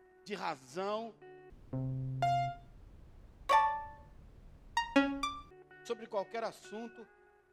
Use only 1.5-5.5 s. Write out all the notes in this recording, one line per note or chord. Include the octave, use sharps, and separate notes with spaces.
C3
F5
C#5 D5 A5
A#5
C#4
D6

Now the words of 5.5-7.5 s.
sobre qualquer assunto.